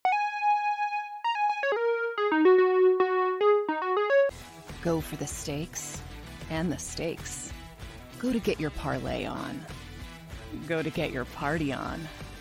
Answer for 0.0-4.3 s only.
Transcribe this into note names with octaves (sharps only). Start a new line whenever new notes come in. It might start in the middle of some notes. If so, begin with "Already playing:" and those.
F#5
G#5
A#5
G#5
G#5
C#5
G#4
A#4
G#4
D#4
F#4
F#4
F#4
G#4
D#4
F#4
G#4
C#5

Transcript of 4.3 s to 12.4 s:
Go for the stakes and the stakes. Go to get your parlay on. Go to get your party on.